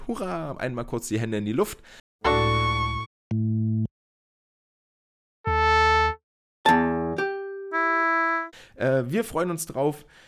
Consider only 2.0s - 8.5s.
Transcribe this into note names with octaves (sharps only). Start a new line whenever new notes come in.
C#2 A2 D4 F#4 A4 C#6
A2
D#2 A4
E2 A5
G4
E4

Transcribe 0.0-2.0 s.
Hurra! Einmal kurz die Hände in die Luft.